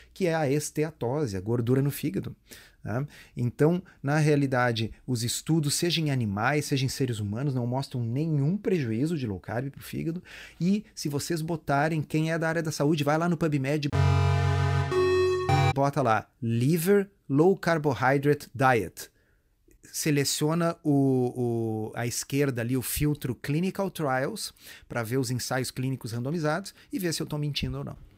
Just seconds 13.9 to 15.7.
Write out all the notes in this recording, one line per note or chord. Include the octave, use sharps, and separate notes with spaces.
F#2 C#3
F#4
G2 C#3 G5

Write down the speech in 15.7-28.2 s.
bota lá Liver Low Carbohydrate Diet seleciona o, o, a esquerda ali o filtro Clinical Trials para ver os ensaios clínicos randomizados e ver se eu estou mentindo ou não.